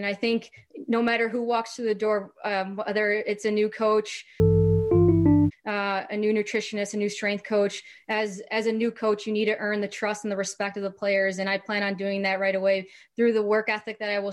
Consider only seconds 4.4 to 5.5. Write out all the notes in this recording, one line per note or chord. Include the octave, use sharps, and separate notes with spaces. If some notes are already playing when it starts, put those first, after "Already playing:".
Already playing: A1 G2 E3 A4
G1 G2 E3 F4
E4
D4